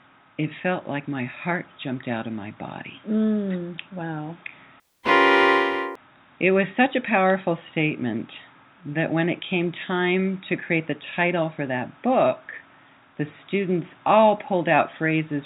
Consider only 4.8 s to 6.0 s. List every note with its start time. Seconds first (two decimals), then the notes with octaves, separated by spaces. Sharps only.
5.05 C#4 F4 G4 A#4 B4 C6